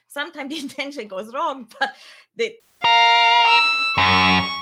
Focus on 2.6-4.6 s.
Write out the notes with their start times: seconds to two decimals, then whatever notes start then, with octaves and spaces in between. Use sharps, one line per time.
2.85 A#4 F5
3.48 E6
3.98 F#2 C#6